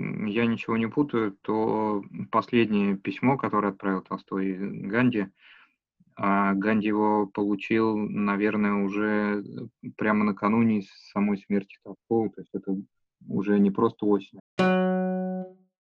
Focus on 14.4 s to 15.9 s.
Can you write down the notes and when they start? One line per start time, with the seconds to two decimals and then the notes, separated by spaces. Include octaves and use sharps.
14.59 F#3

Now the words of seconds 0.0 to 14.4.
я ничего не путаю, то последнее письмо, которое отправил Толстой Ганди, а Ганди его получил, наверное, уже прямо накануне самой смерти Толстого. То есть это уже не просто осень,